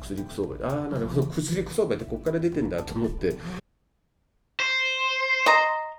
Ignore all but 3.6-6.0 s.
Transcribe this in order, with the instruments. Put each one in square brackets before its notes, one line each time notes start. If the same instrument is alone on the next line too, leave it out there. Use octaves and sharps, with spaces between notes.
[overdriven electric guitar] C5
[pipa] D#5 A#5